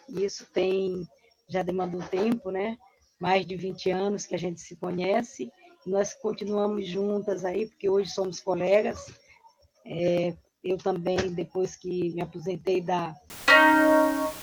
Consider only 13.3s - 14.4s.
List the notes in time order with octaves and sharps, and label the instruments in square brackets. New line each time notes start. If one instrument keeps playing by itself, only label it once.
[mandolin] C#4 D#4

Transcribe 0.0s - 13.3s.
Isso tem, já demandou tempo, né? Mais de 20 anos que a gente se conhece, nós continuamos juntas aí, porque hoje somos colegas. É, eu também, depois que me aposentei da